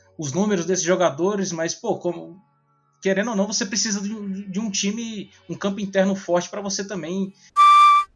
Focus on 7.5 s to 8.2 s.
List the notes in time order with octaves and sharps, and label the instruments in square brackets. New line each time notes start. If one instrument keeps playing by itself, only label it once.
[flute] D6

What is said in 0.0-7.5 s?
os números desses jogadores, mas, pô, como, querendo ou não, você precisa de um, de um time, um campo interno forte para você também